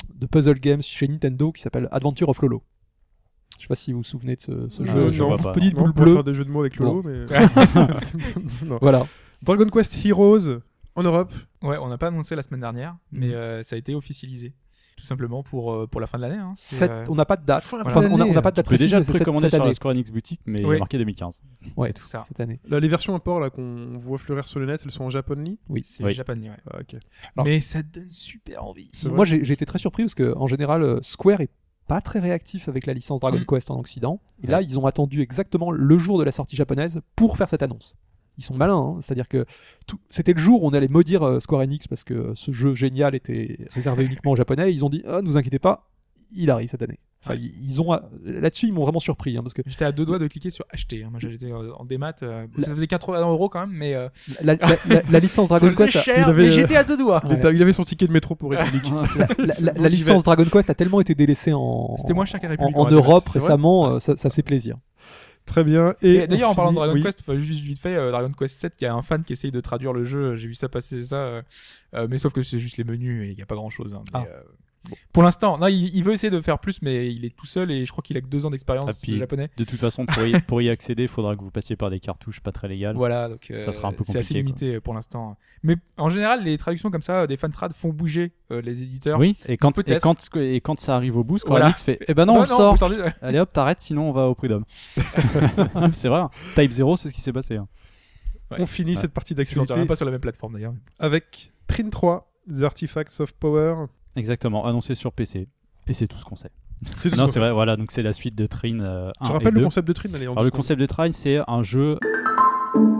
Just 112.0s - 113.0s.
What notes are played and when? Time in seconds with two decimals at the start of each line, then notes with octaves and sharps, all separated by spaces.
112.01 B3 E4 A4 A6
112.14 G6
112.26 E6
112.38 C6
112.74 A3 D4 A4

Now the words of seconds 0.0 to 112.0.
de puzzle games chez Nintendo qui s'appelle Adventure of Lolo. Je sais pas si vous vous souvenez de ce, ce Ah, jeu. je vois pas. Petite Non, boule bleue. faire des jeux de mots avec Lolo, mais... Non. Voilà. Dragon Quest Heroes en Europe. Ouais, on n'a pas annoncé la semaine dernière, mais Mhm. euh, ça a été officialisé. Tout simplement pour, euh, pour la fin de l'année. Hein. Cette- euh, on n'a pas de date. Fin Enfin, on n'a on n'a pas de date précise. déjà précommander sur la. Square Enix boutique, mais il Oui. est marqué 2015. Ouais, tout ça. cette année. Là, les versions import là qu'on voit fleurir sur le net, elles sont en japonais? Oui. c'est Oui. japonais, ouais. Ah. Alors- mais ça donne super envie. Moi j'ai j'ai été très surpris parce que en général euh, Square est pas très réactif avec la licence Dragon Mm. Quest en Occident. Et là ils ont attendu exactement le jour de la sortie japonaise pour faire cette annonce. Ils sont malins, hein. c'est-à-dire que tout- c'était le jour où on allait maudire euh, Square Enix parce que ce jeu génial était réservé uniquement aux Japonais. Ils ont dit, ah, ne vous inquiétez pas, il arrive cette année. Enfin, Ouais. ils ont euh, là-dessus ils m'ont vraiment surpris hein, parce que J'étais à deux doigts de cliquer sur acheter. hein. Moi j'étais euh, en démat. euh, Ça faisait 80 euros quand même, mais euh, la, la- la- la licence Dragon Quest, cher, il avait, mais euh, j'étais à deux doigts. Il avait son ticket de métro pour République. la, la- la- Bon, la j'y licence. Dragon Quest a tellement été délaissée en, C'était moins cher qu'à République. en. Europe récemment, euh, ça, ça faisait plaisir. Très bien. Et, Et d'ailleurs, en parlant de Dragon oui. Quest, enfin, juste vite fait, euh, Dragon Quest 7, il y a un fan qui essaye de traduire le jeu. J'ai vu ça passer, ça. euh, euh, mais sauf que c'est juste les menus et il n'y a pas grand chose. Ah. Pour l'instant, non, il, il veut essayer de faire plus, mais il est tout seul et je crois qu'il a que deux ans d'expérience Ah, de japonais. De toute façon, pour y, pour y accéder, il faudra que vous passiez par des cartouches pas très légales. Voilà, donc euh, Ça sera un peu c'est assez limité euh, pour l'instant. Mais en général, les traductions comme ça, des fantrad font bouger euh, les éditeurs. Oui, et quand, et, quand, et quand ça arrive au bout, Square Voilà. Enix fait Eh ben non, on Bah le sort Allez hop, t'arrêtes, sinon on va au prud'homme. c'est vrai. hein. Type 0, c'est ce qui s'est passé. hein. Ouais. On finit Ouais. cette partie d'actualité pas sur la même plateforme d'ailleurs. avec Trin 3, The Artifacts of Power. Exactement, annoncé sur PC. Et c'est tout ce qu'on sait. Non, ce c'est vrai, voilà, donc c'est la suite de Trine euh, fait. 1 Tu et rappelles 2. le concept de Trin Allez, Alors le concept de Trine, c'est un jeu.